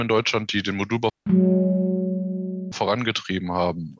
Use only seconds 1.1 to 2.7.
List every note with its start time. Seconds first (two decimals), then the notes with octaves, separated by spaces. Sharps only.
1.26 F#3 G#3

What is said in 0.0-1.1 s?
in Deutschland, die den Modulbau